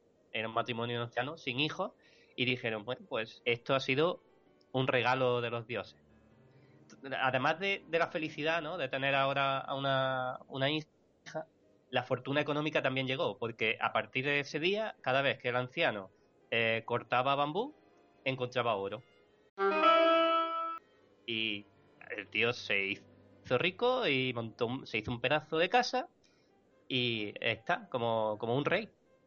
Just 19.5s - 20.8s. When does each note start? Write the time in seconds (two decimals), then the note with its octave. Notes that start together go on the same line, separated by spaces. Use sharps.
19.59 G3
19.71 D#4
19.83 E4